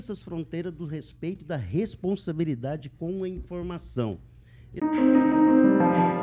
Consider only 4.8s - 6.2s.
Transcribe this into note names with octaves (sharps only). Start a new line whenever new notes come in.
D#4
C4
D#4
D#4
C4
G3
F3
F3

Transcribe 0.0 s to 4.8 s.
essas fronteiras do respeito e da responsabilidade com a informação. E